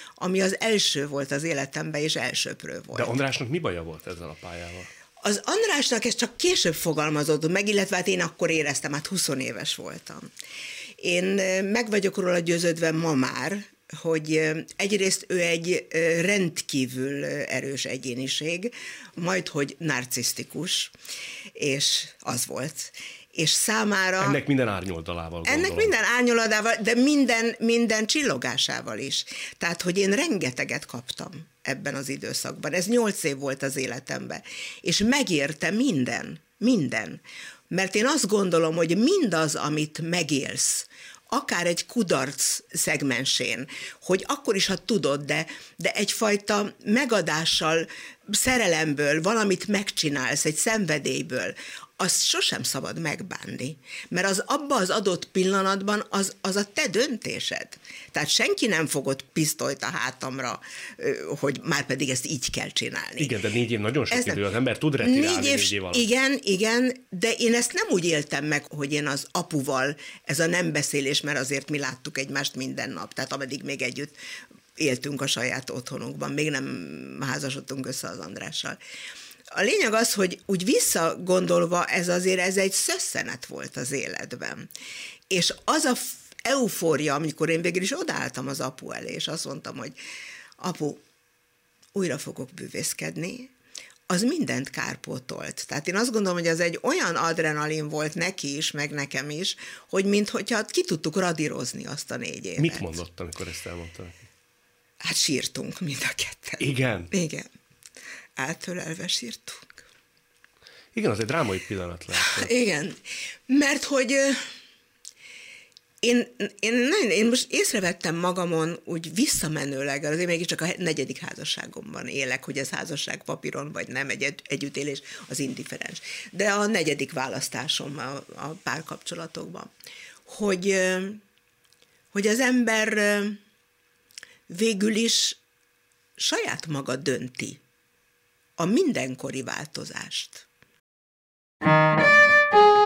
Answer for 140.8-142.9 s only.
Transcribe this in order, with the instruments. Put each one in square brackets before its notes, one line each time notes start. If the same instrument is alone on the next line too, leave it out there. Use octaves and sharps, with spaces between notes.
[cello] D#3
D5
G#4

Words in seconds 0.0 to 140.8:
ami az első volt az életemben, és elsőprő volt. De Andrásnak mi baja volt ezzel a pályával? Az Andrásnak ez csak később fogalmazódott meg, illetve hát én akkor éreztem, hát 20 éves voltam. Én meg vagyok róla győződve ma már, hogy egyrészt ő egy rendkívül erős egyéniség, majd hogy narcisztikus, és az volt. És számára... Ennek minden árnyoldalával Ennek gondolom. minden árnyoladával, de minden, minden csillogásával is. Tehát, hogy én rengeteget kaptam ebben az időszakban. Ez nyolc év volt az életemben. És megérte minden, minden. Mert én azt gondolom, hogy mindaz, amit megélsz, akár egy kudarc szegmensén, hogy akkor is, ha tudod, de, de egyfajta megadással, szerelemből valamit megcsinálsz, egy szenvedélyből, azt sosem szabad megbánni, mert az abba az adott pillanatban az, az a te döntésed. Tehát senki nem fogott pisztolyt a hátamra, hogy már pedig ezt így kell csinálni. Igen, de négy év nagyon sok Ez nem- idő, az ember tud retirálni négy év, alatt. Igen, igen, de én ezt nem úgy éltem meg, hogy én az apuval, ez a nem beszélés, mert azért mi láttuk egymást minden nap, tehát ameddig még együtt éltünk a saját otthonunkban, még nem házasodtunk össze az Andrással. A lényeg az, hogy úgy visszagondolva, ez azért ez egy szösszenet volt az életben. És az a eufória, amikor én végül is odaálltam az apu elé, és azt mondtam, hogy apu, újra fogok bűvészkedni, az mindent kárpótolt. Tehát én azt gondolom, hogy az egy olyan adrenalin volt neki is, meg nekem is, hogy minthogyha ki tudtuk radírozni azt a négy évet. Mit mondott, amikor ezt elmondta neki? Hát sírtunk mind a ketten. Igen? Igen. Átölelve sírtunk. Igen, az egy drámai pillanat lehet. Igen, mert hogy én, én, nagyon, én most észrevettem magamon úgy visszamenőleg, azért még csak a negyedik házasságomban élek, hogy ez házasság papíron vagy nem, egy együttélés az indiferens. De a negyedik választásom a, a párkapcsolatokban, hogy, hogy az ember végül is saját maga dönti a mindenkori változást,